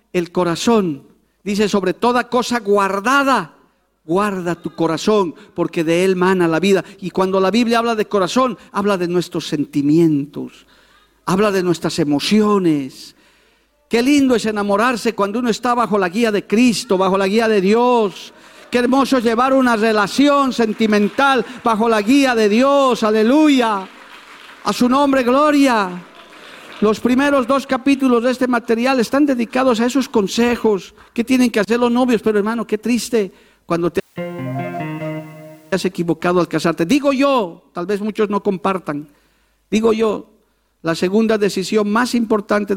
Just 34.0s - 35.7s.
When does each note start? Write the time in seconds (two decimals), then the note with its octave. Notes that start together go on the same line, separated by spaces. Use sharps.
34.17 F3 C5
34.38 C3
34.45 D#5
34.54 F5
34.59 F3 D#5
34.73 F5
34.80 D#3
35.01 D#3 D#5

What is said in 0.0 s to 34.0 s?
el corazón, dice sobre toda cosa guardada, guarda tu corazón, porque de él mana la vida. Y cuando la Biblia habla de corazón, habla de nuestros sentimientos, habla de nuestras emociones, Qué lindo es enamorarse cuando uno está bajo la guía de Cristo, bajo la guía de Dios. Qué hermoso llevar una relación sentimental bajo la guía de Dios. Aleluya. A su nombre, gloria. Los primeros dos capítulos de este material están dedicados a esos consejos que tienen que hacer los novios. Pero hermano, qué triste cuando te